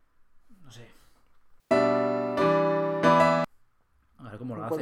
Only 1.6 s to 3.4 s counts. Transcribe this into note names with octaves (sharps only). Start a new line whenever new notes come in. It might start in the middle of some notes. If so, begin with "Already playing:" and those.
B2 G3 D4 E5
E3 G3 D4 D5
E3 B3 E4 D5
E5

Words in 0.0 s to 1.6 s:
No sé.